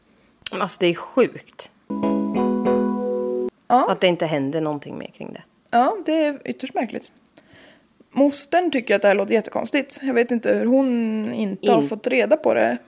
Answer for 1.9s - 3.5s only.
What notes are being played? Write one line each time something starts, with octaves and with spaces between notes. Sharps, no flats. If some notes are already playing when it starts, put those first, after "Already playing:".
Already playing: G#3 C#4 E4 B4
G#3 C#4 E4 B4
G#3 B3 F#4 B4
G#3 B3 F#4 B4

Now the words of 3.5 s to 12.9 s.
Ja. Att det inte händer någonting mer kring det. Ja, det är ytterst märkligt. Mostern tycker att det här låter jättekonstigt. Jag vet inte hur hon inte har In- fått reda på det.